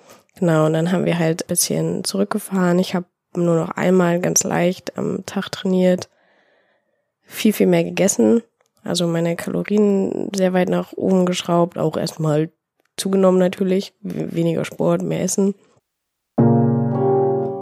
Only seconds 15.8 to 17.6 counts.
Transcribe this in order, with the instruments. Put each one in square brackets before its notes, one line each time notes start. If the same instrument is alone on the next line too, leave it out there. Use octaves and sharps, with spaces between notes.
[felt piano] A#2 C#3 A#3
[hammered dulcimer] G3 C#4